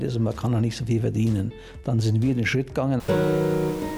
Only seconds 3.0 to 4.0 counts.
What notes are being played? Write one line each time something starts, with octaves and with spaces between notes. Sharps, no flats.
D#3 F#3 D#4 B4
D#4